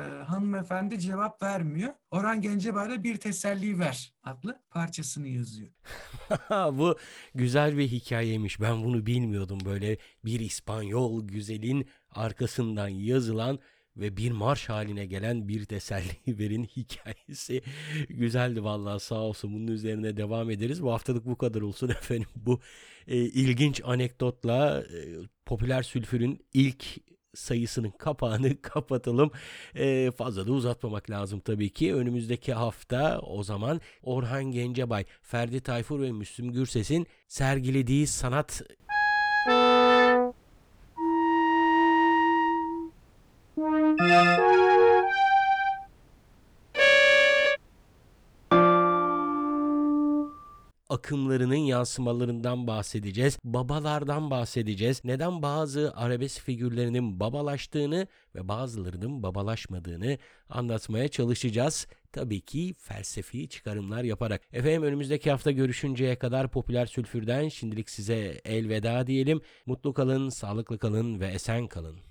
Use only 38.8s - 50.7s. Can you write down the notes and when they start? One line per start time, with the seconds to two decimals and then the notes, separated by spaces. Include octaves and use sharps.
38.90 G#5
39.48 B3 A4
40.99 E4 A#5
43.57 D#4
43.98 F3 F5 D#6 A6 D#7 E7
44.37 F#4 A#4 G#5
45.03 G5
46.76 C#5 D5
48.51 F3 D4 D6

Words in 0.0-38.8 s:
hanımefendi cevap vermiyor. Orhan Gencebay'da Bir Teselli Ver adlı parçasını yazıyor. Bu güzel bir hikayeymiş. Ben bunu bilmiyordum. Böyle bir İspanyol güzelin arkasından yazılan ve bir marş haline gelen bir teselli verin hikayesi güzeldi vallahi sağ olsun bunun üzerine devam ederiz. Bu haftalık bu kadar olsun efendim. Bu e, ilginç anekdotla e, popüler sülfürün ilk sayısının kapağını kapatalım. Ee, fazla da uzatmamak lazım tabii ki. Önümüzdeki hafta o zaman Orhan Gencebay, Ferdi Tayfur ve Müslüm Gürses'in sergilediği sanat